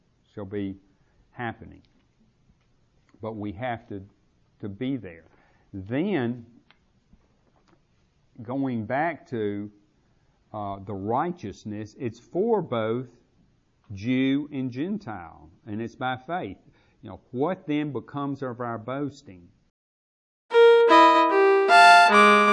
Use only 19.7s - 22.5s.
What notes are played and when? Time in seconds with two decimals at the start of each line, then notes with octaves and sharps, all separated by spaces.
20.51 A#4
20.88 E4 D#5
21.30 G4
21.69 F5 A5
22.10 G#3 D6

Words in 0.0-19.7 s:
shall be happening. But we have to, to be there. Then, going back to uh, the righteousness, it's for both Jew and Gentile, and it's by faith. You know, what then becomes of our boasting?